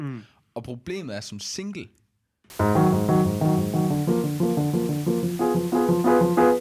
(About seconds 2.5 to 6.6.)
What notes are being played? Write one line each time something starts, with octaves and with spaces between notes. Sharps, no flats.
G#2
D#3 F#3
G#2
D#3 F#3
G#2
D#3 F#3
G#2
D#3 F#3
D3
F3 A#3
D3
F3 A#3
D3
F3 A#3
D3
F3 A#3
F3
B3 F4 G#4 B4
F3
B3 F4 G#4 B4
F3
B3 F4 G#4 B4
F3
B3 F4 G#4 B4